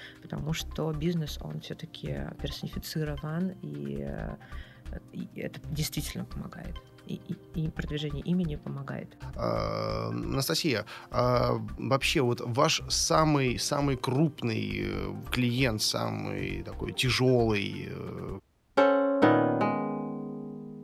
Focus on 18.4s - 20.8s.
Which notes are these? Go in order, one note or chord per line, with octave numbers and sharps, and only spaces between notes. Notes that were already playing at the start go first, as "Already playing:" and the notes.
C#4 A4 C5 F#5
A#2 D#3 B3
G#3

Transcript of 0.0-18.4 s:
Потому что бизнес, он все-таки персонифицирован, и, и это действительно помогает и, и, продвижение имени помогает. А, Анастасия, а вообще вот ваш самый, самый крупный э, клиент, самый такой тяжелый, э,